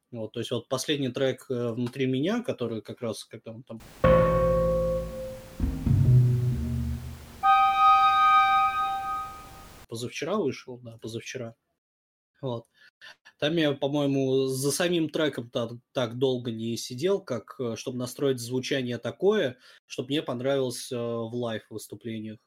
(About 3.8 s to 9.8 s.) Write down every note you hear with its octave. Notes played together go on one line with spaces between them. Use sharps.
A1 B2 C5 C#6
D#3 C4
G2 C#3
B2
D#2
G5 D#6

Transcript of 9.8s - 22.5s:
позавчера вышел, да, позавчера, вот. Там я, по-моему, за самим треком так, так долго не сидел, как э, чтобы настроить звучание такое, чтобы мне понравилось э, в live выступлениях.